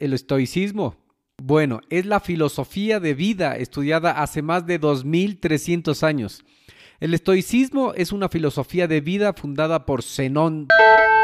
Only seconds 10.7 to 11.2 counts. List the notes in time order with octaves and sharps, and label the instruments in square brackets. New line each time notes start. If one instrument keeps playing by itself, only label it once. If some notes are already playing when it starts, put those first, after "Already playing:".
Already playing: [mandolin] E5 [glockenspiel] G6
[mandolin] A4
A4